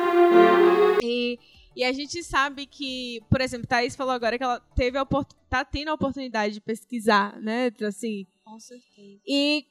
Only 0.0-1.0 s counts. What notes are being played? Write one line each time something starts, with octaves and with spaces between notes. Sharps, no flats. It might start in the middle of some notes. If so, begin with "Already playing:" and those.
Already playing: F4 G4
F#3 A3 C4 F4 G4
F#4 G#4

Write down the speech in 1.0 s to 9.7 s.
E, e a gente sabe que, por exemplo, Thaís falou agora que ela teve a tá tendo a oportunidade de pesquisar, né? Assim, com certeza. e